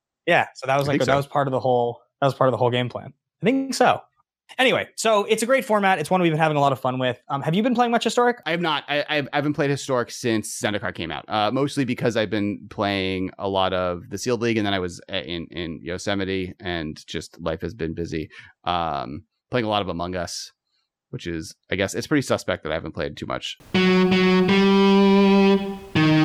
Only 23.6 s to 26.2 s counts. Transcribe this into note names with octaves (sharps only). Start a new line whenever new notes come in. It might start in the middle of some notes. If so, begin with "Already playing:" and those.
F#3
F#3
G3
D#3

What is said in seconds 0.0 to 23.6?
Yeah. So that was like think that was part of the whole that was part of the whole game plan. I think so. Anyway, so it's a great format. It's one we've been having a lot of fun with. Um, have you been playing much historic? I have not. I, I've, I haven't played historic since Zendikar came out. Uh, mostly because I've been playing a lot of the Sealed League, and then I was uh, in in Yosemite, and just life has been busy. Um, playing a lot of Among Us, which is, I guess, it's pretty suspect that I haven't played too much.